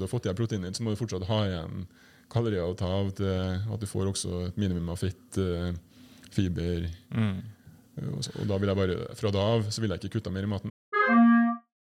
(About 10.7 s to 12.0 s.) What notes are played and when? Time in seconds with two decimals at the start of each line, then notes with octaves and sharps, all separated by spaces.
10.94 G#4
11.01 C5
11.08 A#3